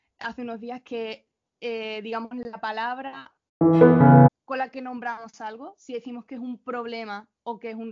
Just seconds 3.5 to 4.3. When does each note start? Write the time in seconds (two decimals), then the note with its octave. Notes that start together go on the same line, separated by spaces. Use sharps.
3.61 E3
3.81 B3
4.00 C#3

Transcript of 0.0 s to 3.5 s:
hace unos días que, digamos, la palabra